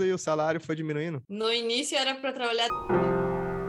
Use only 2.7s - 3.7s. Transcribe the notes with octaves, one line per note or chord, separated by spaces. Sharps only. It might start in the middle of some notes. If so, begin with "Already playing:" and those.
Already playing: D#6
C2 C3 F3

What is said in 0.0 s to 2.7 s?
e o salário foi diminuindo? No início era para trabalhar